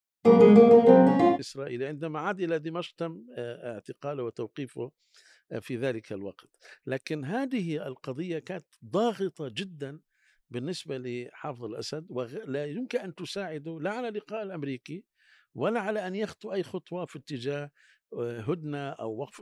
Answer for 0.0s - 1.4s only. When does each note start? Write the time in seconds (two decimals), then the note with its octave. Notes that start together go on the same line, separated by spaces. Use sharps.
0.25 C#3 F#3 A#3
0.40 G#3
0.56 A#3
0.71 A#3
0.86 C#3 F#3 C4
1.07 C#4
1.19 F4